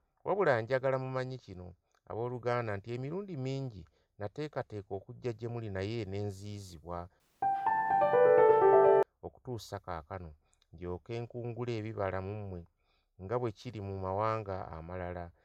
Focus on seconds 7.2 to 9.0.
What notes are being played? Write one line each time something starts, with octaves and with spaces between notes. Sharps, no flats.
G5
A5
G5
D5
B4
A4
A4
A4
G4
E5
D5